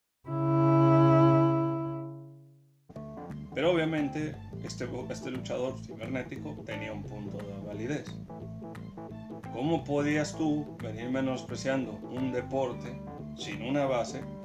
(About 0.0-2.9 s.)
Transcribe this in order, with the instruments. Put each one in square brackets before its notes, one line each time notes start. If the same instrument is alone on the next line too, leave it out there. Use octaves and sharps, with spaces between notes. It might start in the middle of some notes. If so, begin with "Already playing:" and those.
[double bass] C#3 E4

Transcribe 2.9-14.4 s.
Pero obviamente este, este luchador cibernético tenía un punto de validez. ¿Cómo podías tú venir menospreciando un deporte sin una base